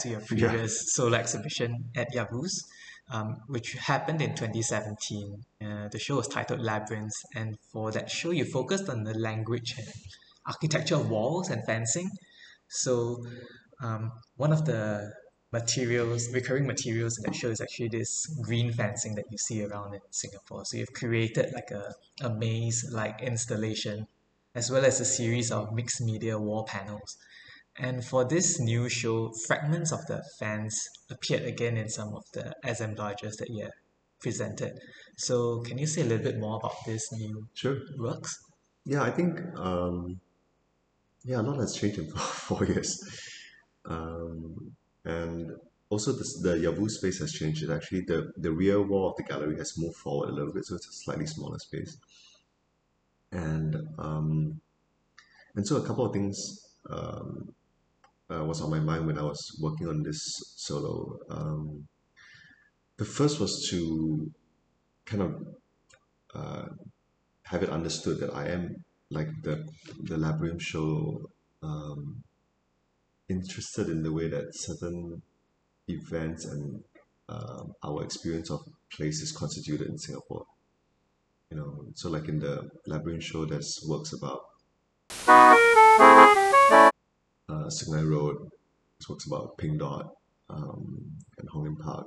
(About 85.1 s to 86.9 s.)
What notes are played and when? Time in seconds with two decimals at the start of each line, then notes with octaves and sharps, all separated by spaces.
85.27 B3 D#4 F#4 B4
85.52 A#4
85.75 A4
85.98 A3 C4 E4 G#4
86.17 G#4
86.35 G4
86.52 C#5
86.70 A3 C#4 E4 D5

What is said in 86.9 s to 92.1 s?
uh, Road, there's works about Pink Dot um, and Hong Lim Park.